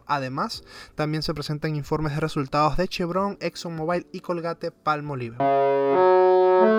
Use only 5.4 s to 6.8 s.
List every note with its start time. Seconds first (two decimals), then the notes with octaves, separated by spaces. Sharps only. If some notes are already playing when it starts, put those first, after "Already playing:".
Already playing: C#3
5.91 F#3
6.60 A3